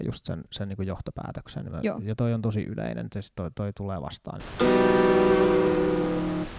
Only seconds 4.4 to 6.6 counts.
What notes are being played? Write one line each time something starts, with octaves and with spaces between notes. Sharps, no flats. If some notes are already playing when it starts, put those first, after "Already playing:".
F3 G3 B3 D#4 F#4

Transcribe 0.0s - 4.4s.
just sen, sen niin kuin johtopäätöksen. Mä, ja toi on tosi yleinen, se toi, toi tulee vastaan.